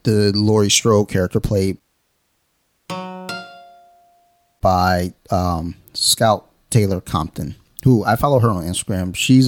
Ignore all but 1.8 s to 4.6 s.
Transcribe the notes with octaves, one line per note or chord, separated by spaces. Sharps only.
F#3
F5